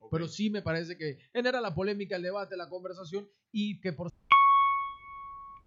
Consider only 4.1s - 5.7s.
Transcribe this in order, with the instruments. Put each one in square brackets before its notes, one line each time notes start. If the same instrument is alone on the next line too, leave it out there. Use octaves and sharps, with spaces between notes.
[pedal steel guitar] C#6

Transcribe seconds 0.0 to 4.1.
Pero sí me parece que genera la polémica, el debate, la conversación y que por